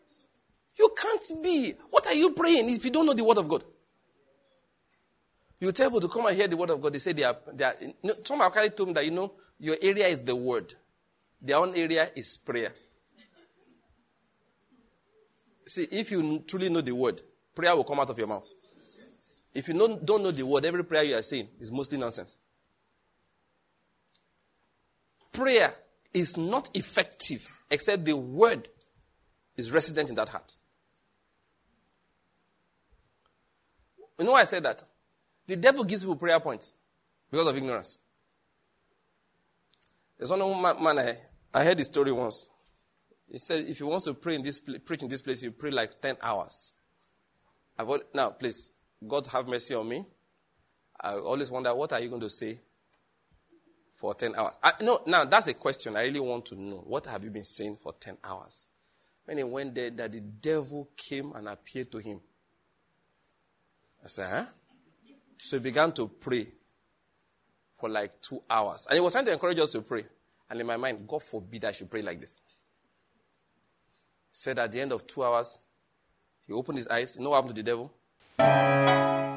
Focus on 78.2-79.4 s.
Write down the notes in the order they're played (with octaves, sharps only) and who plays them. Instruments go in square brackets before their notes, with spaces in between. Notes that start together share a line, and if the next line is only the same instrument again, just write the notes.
[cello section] C#3 [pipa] E3 D4 [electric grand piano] E5 [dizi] G5
[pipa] E4 F#4 F#5 [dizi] G#5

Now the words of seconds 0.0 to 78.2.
You can't be. What are you praying if you don't know the word of God? You tell people to come and hear the word of God. They say they are. They are you know, some have carried told me that you know your area is the word, their own area is prayer. See, if you truly know the word, prayer will come out of your mouth. If you don't know the word, every prayer you are saying is mostly nonsense. Prayer is not effective except the word is resident in that heart. You know why I said that? The devil gives people prayer points because of ignorance. There's one man, I, I heard the story once. He said, if he wants to pray in this, preach in this place, you pray like 10 hours. I've, now, please, God have mercy on me. I always wonder, what are you going to say for 10 hours. I, no, now that's a question I really want to know. What have you been saying for 10 hours? When he went there, that the devil came and appeared to him. I said, huh? So he began to pray for like two hours. And he was trying to encourage us to pray. And in my mind, God forbid I should pray like this. Said at the end of two hours, he opened his eyes. You know what happened to the devil?